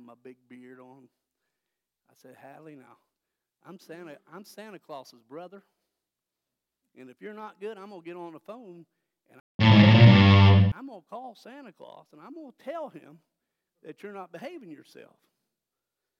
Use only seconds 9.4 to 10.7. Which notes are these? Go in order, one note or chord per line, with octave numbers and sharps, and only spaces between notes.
A2
G#2
A2
A#2
G2